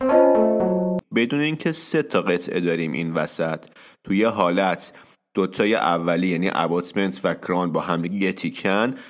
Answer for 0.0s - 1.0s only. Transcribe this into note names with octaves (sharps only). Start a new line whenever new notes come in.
C4
C#4 F4 C5 D#5 A5
A3
F#3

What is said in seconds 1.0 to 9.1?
بدونین که سه تا قطعه داریم این وسط توی حالت دوتای اولی یعنی abutment و crown با همدیگه یه تیکن